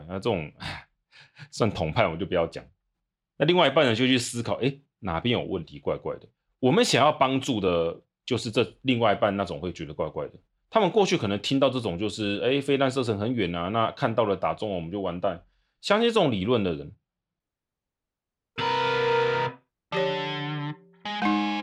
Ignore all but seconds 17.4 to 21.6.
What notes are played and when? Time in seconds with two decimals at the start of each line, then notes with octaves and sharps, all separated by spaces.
18.59 C3 A#4 B4
19.92 D3 F3 G4 C#5
21.05 G#3
21.22 G#3 D#4 C5 G#5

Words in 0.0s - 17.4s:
那这种算统派，我就不要讲。那另外一半人就去思考，哎，哪边有问题？怪怪的。我们想要帮助的，就是这另外一半那种会觉得怪怪的。他们过去可能听到这种，就是哎，飞弹射程很远啊，那看到了打中了我们就完蛋。相信这种理论的人，